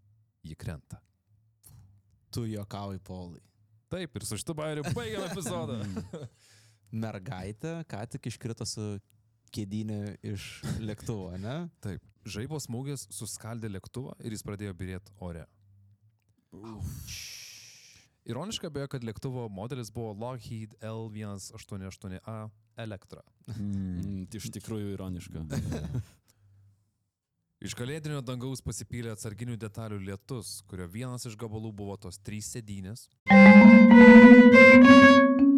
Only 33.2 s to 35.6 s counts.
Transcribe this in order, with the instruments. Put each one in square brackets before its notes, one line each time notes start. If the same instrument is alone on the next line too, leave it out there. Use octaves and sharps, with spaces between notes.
[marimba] G3 [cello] C5
[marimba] G#3
A#3
[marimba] A#3 [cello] B4
[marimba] A3
A#3
B3
[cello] C5
[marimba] B3
[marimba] C4 [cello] C#5
[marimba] C#4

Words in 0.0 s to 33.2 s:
Ji krenta. Tu juokauji, Paulai. Taip, ir su šitu bairiu baigiam epizodą. Mergaitė ką tik iškrito su kėdynė iš lėktuvo, ne? Taip. Žaibo smūgis suskaldė lėktuvą ir jis pradėjo birėti ore. Ironiška beje, kad lėktuvo modelis buvo Lockheed L188A Elektra. Mm, tai iš tikrųjų ironiška. Iš kalėdinio dangaus pasipylė atsarginių detalių lietus, kurio vienas iš gabalų buvo tos trys sėdynės,